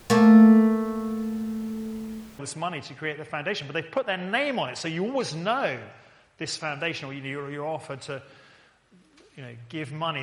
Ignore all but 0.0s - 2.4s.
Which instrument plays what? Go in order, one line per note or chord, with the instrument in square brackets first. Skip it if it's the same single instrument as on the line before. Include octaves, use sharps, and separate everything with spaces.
[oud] A3 A#3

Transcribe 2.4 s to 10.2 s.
this money to create the foundation, but they've put their name on it, so you always know this foundation, or you, you're offered to, you know, give money,